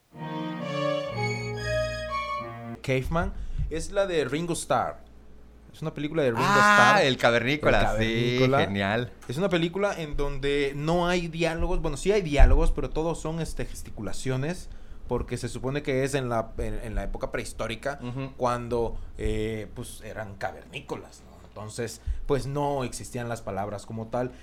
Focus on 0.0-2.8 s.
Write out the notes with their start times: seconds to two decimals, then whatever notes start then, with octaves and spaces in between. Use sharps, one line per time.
0.14 D#3 F3 A#3 D#4
0.62 D3 C#5 D5
1.11 A#1 F#3 G#4 C#7
1.58 A#1 D#5 G#6
2.09 D5 C#6
2.39 A#2